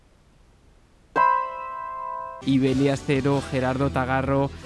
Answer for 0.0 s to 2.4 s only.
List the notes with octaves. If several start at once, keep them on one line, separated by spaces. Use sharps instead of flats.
C5 E5 B5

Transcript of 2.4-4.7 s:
Ibelias Cero, Gerardo Tagarro,